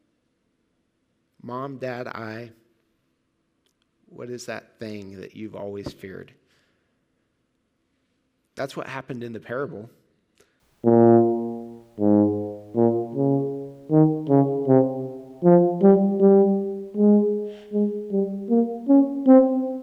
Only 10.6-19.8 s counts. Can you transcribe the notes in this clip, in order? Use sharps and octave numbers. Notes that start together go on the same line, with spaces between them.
A#2
G#2
A#2
C#3
D#3
C#3
C3
F3
G3
G3
G#3
G#3
G3
A#3
C#4
C4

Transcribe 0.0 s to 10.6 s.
Mom, Dad, I, what is that thing that you've always feared? That's what happened in the parable.